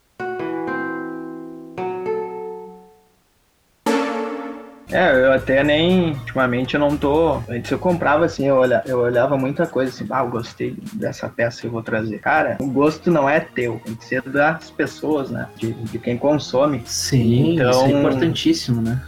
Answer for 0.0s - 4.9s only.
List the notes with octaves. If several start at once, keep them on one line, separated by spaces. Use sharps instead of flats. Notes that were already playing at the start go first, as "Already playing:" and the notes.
F#4
E3
C4
F#3
A4
A#3 C#4 D4 A4